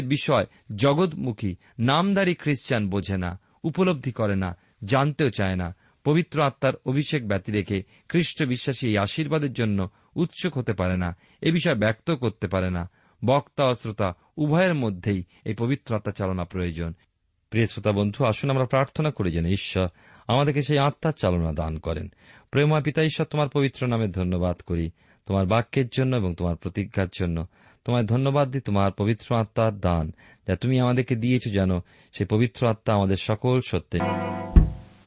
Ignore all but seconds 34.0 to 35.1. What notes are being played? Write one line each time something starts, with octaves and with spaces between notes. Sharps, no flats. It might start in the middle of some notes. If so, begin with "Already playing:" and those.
Already playing: G2 F3 B3 E4
D3